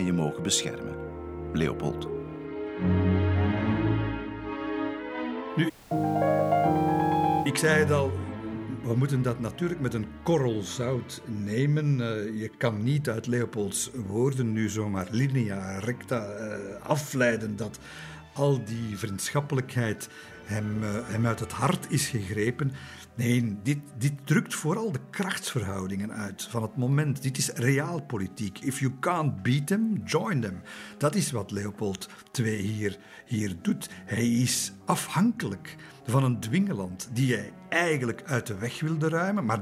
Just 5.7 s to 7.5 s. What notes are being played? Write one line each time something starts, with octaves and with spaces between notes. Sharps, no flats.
G#2 D#3 F5
G5
F5
C#5
D#5
C#5
F5
F2 D#3 G5
G5
G#5
G#5
G#5
G5